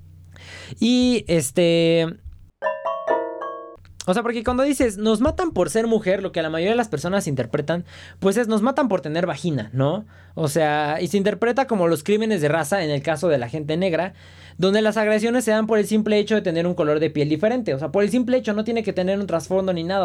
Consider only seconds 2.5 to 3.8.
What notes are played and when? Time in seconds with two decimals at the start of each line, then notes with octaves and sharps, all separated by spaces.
2.62 C#5 D#5 B5
2.85 E5 B5 C#6
3.08 E4 F4 A#4 C5 D#5 E5
3.41 D5 C#6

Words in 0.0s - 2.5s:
Y este.